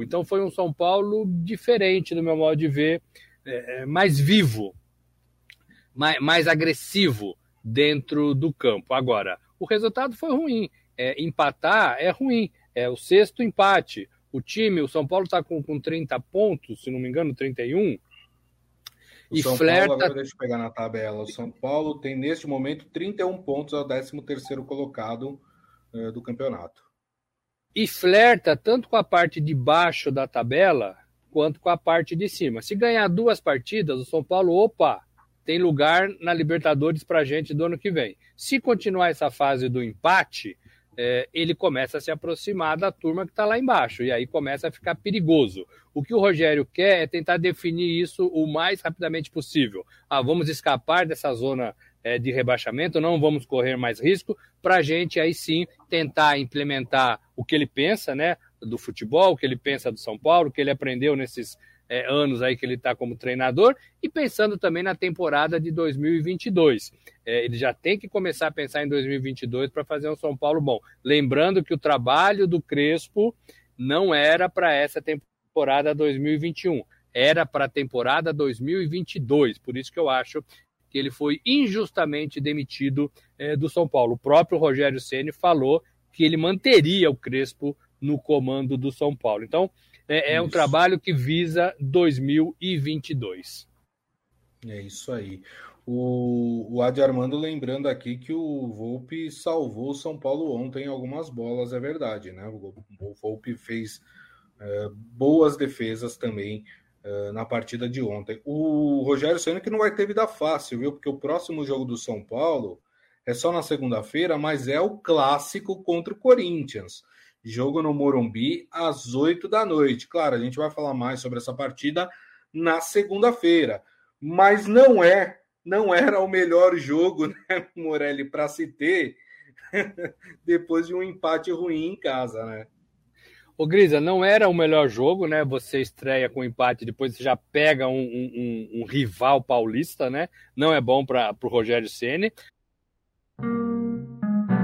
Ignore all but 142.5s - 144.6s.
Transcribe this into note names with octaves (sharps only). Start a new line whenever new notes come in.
C2 A#3
G#3
B2 F#3 G3 A3 B3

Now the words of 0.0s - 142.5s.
Então foi um São Paulo diferente, do meu modo de ver, é, é mais vivo, mais, mais agressivo dentro do campo. Agora, o resultado foi ruim. É, empatar é ruim. É o sexto empate. O time, o São Paulo está com, com 30 pontos, se não me engano, 31. O e São flerta... Paulo, agora deixa eu pegar na tabela. O São Paulo tem, neste momento, 31 pontos ao 13 colocado uh, do campeonato. E flerta tanto com a parte de baixo da tabela, quanto com a parte de cima. Se ganhar duas partidas, o São Paulo, opa, tem lugar na Libertadores para a gente do ano que vem. Se continuar essa fase do empate, é, ele começa a se aproximar da turma que está lá embaixo, e aí começa a ficar perigoso. O que o Rogério quer é tentar definir isso o mais rapidamente possível. Ah, vamos escapar dessa zona é, de rebaixamento, não vamos correr mais risco, para a gente aí sim tentar implementar o que ele pensa, né, do futebol, o que ele pensa do São Paulo, o que ele aprendeu nesses é, anos aí que ele está como treinador e pensando também na temporada de 2022. É, ele já tem que começar a pensar em 2022 para fazer um São Paulo bom. Lembrando que o trabalho do Crespo não era para essa temporada 2021, era para a temporada 2022. Por isso que eu acho que ele foi injustamente demitido é, do São Paulo. O próprio Rogério Ceni falou que ele manteria o Crespo no comando do São Paulo. Então, é, é um trabalho que visa 2022. É isso aí. O, o Adi Armando lembrando aqui que o Volpe salvou o São Paulo ontem algumas bolas, é verdade, né? O, o Volpe fez é, boas defesas também é, na partida de ontem. O Rogério Senna que não vai ter vida fácil, viu? Porque o próximo jogo do São Paulo é só na segunda-feira, mas é o clássico contra o Corinthians. Jogo no Morumbi às 8 da noite. Claro, a gente vai falar mais sobre essa partida na segunda-feira, mas não é, não era o melhor jogo, né, Morelli, para se ter depois de um empate ruim em casa, né? Ô Grisa, não era o melhor jogo, né? Você estreia com empate, depois você já pega um, um, um rival paulista, né? Não é bom para o Rogério Ceni.